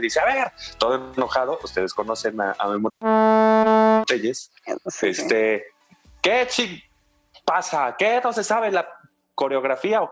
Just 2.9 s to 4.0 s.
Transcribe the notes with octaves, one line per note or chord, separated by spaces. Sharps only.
A3
A3